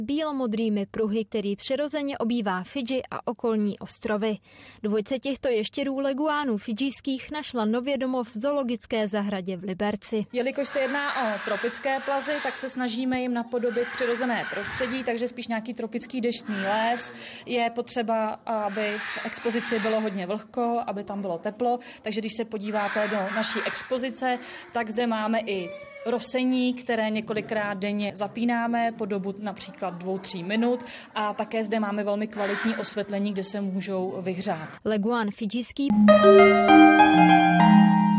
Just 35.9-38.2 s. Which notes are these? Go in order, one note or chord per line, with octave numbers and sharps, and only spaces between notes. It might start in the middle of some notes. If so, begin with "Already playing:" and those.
Already playing: G#3
D#5
G4
F5
D#4 G5
G#5
F3 F5
G5
G#3 A#5